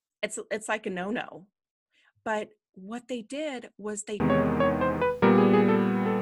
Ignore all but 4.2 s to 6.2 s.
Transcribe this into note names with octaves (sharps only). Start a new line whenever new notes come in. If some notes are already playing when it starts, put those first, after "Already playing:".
Already playing: E2 C3 D#3 G#3 B3
C#5
C#5
C5
B4
A#2 G3 B3 A#4
G#4
G#4
A4
A4